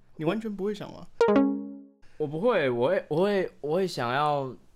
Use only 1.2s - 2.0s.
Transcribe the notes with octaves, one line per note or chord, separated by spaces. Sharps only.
A#4
G#3
C#4